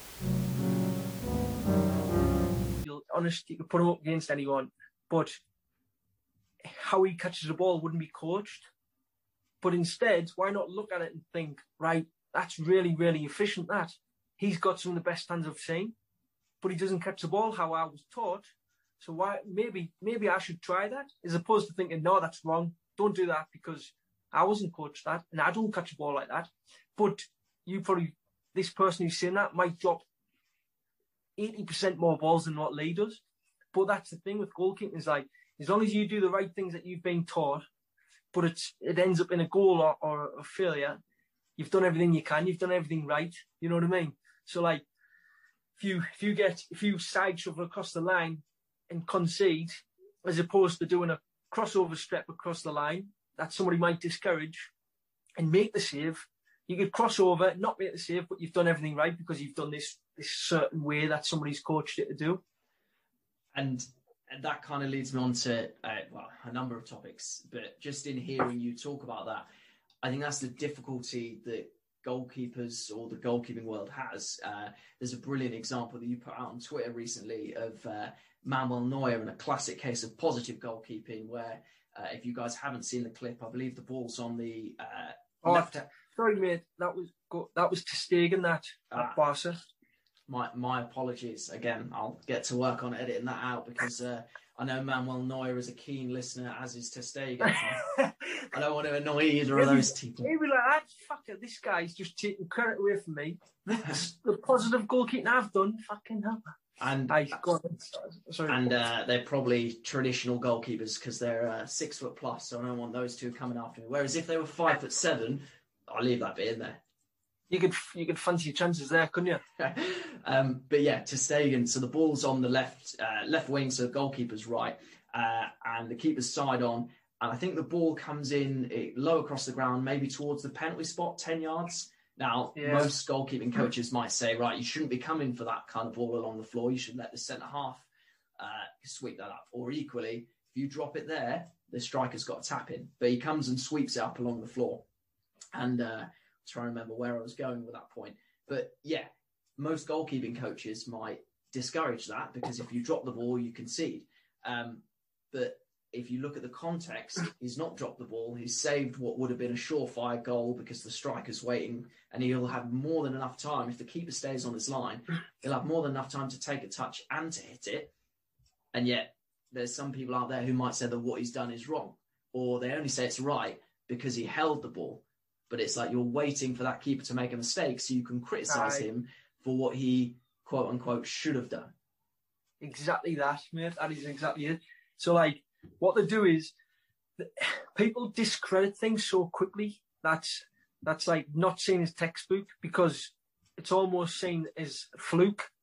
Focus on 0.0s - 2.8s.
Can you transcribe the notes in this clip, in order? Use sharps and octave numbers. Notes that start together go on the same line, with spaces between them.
F1 F#3
A#2 C#3 F#3 G3
G#1 D2 B3
F#2 C3 D#3 G3
G1 C#2 F#2 F3 G3 C#4
C2 A#2